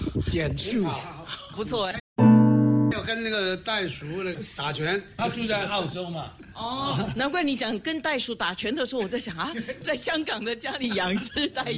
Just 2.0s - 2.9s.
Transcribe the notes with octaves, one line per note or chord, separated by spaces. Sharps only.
B2 A3 D4 A5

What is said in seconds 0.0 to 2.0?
剪树。不错哎还。